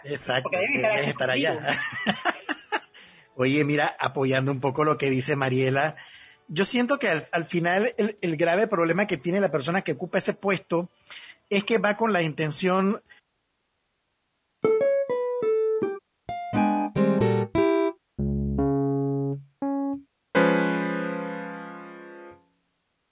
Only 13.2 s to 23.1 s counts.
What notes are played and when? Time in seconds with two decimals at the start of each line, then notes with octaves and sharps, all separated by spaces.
14.65 A4
14.81 C#5
15.10 B4
15.43 A4
15.83 G4
16.29 F5
16.53 G#3 B3 D4 F5 G5 G#5
16.95 D#3 G3 G#3 C4
17.20 A#2 G3 F#4 A4 A#4 A5
17.55 E4 G4
18.19 C#2
18.58 C#3
19.62 C#4
20.35 F3 G#3 C#4 B4 C5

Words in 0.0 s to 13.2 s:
Exacto. deben estar, allá. Oye, mira, apoyando un poco lo que dice Mariela, yo siento que al, final el, grave problema que tiene la persona que ocupa ese puesto es que va con la intención